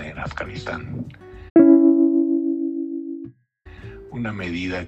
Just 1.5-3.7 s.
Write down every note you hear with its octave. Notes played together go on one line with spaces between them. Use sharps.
C#4 E4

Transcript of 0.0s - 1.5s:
en Afganistán.